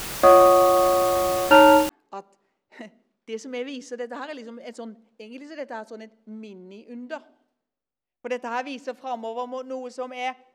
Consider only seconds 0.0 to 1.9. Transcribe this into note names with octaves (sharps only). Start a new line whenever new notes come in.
F4 C#5 D#5 F#5 C#6 D#6
D#4 C#5 A5 A#5 F6 F7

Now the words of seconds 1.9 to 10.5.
at det som jeg viser dette her er liksom et sånn, Egentlig så dette her sånn et miniunder. For dette her viser framover noe som er